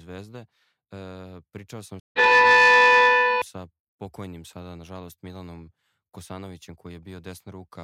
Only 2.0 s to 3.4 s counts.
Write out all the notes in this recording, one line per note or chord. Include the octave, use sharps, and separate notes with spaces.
B4 A5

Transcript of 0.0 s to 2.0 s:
Zvezde, e, pričao sam